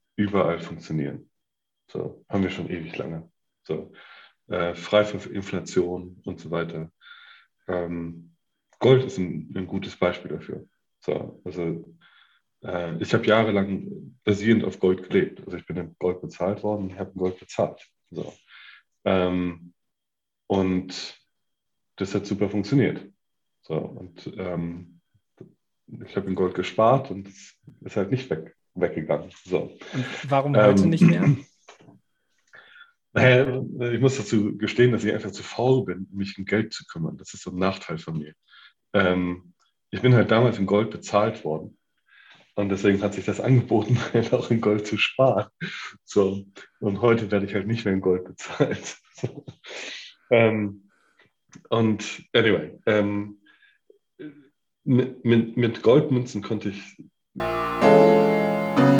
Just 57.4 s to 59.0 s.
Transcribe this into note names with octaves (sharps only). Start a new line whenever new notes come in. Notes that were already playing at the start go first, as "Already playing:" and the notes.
Already playing: A#1 A#2
E3 G#3 C#4 F4 A4
C#3 F#3 B3